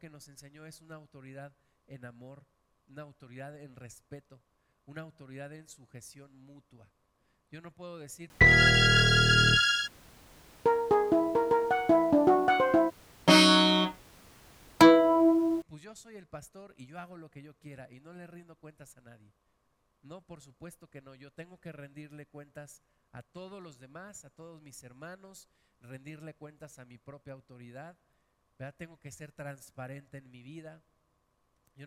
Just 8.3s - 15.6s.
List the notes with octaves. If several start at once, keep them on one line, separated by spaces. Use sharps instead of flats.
D#1 F6 G#6 B6
A#4
G#4
E4
A#4
A#4
F#5
E4
D4
F#4
F#5
C5
E4
F#3 D#4
E4